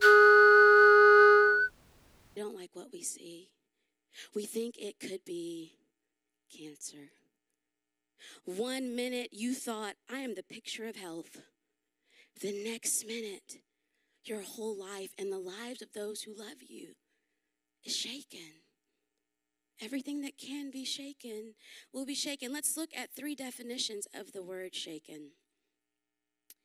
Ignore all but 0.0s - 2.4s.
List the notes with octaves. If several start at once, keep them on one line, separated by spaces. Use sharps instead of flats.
G#4 F#6